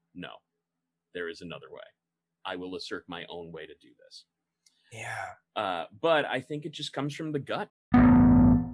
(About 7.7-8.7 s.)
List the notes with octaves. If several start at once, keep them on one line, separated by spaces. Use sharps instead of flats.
A1 G2 B3